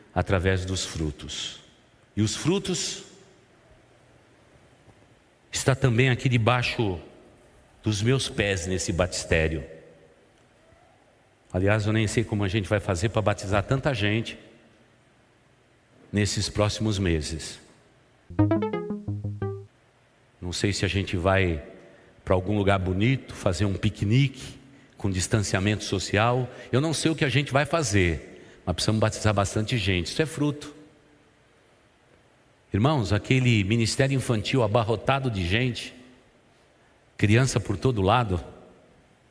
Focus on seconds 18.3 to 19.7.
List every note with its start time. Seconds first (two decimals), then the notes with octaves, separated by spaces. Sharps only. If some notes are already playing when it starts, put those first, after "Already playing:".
Already playing: F2
18.39 G#2 D#4
18.51 E4
18.56 G#3
18.62 A4
18.73 F3 G#4
18.90 G#3
19.08 G#2
19.24 G#2
19.42 G#2 G4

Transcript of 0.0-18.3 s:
através dos frutos. E os frutos está também aqui debaixo dos meus pés nesse batistério. Aliás, eu nem sei como a gente vai fazer para batizar tanta gente nesses próximos meses.